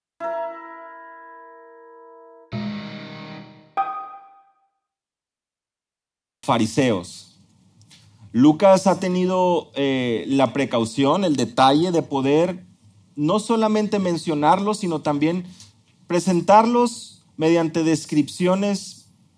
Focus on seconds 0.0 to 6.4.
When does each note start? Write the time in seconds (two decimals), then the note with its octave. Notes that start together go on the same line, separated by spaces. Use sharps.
0.20 E4 A#4
2.53 B2 D#3 G3 G#3 D#4
3.77 G5 D#6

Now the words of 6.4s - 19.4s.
fariseos. Lucas ha tenido la precaución, el detalle de poder no solamente mencionarlos, sino también presentarlos mediante descripciones